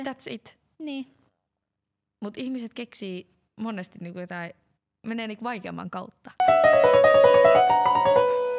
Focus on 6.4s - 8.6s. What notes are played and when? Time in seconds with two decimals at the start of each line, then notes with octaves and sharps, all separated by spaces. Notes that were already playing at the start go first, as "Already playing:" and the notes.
Already playing: F#5
6.48 E5
6.64 D#5
6.73 C#5
6.84 B4
6.94 C#5
7.04 D#5
7.14 C#5
7.24 B4
7.34 C#5
7.45 E5
7.55 F#5
7.70 A#5
7.86 B5
7.95 A#5
8.05 C#5
8.16 B4